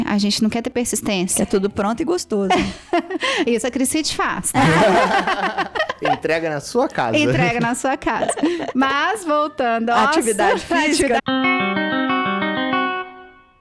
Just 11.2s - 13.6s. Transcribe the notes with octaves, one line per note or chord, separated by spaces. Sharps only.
C4
F#4
G3
D#4
C4
F#4
G3
D#4
C4
F#4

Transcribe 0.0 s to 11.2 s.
A gente não quer ter persistência. Quer tudo pronto e gostoso. Isso a Crisite faz. Entrega na sua casa. Entrega na sua casa. Mas, voltando à atividade física.